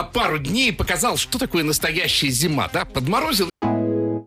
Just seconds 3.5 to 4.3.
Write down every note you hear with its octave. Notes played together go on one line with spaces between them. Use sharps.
A2 G#3 B3 E4 G#4